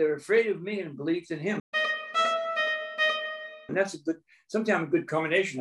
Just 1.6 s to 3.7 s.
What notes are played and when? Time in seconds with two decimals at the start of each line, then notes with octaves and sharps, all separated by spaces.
1.74 D#5
2.15 E5
2.56 D#5
2.99 D#5